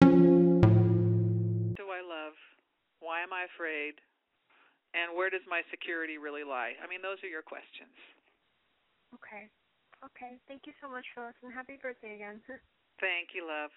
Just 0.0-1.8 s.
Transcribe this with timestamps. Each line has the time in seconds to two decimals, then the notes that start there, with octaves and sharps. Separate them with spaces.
0.02 F3 C#4
0.63 A2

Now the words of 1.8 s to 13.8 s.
do I love? Why am I afraid? And where does my security really lie? I mean, those are your questions. Okay. Okay. Thank you so much, Phyllis, and happy birthday again. Thank you, love.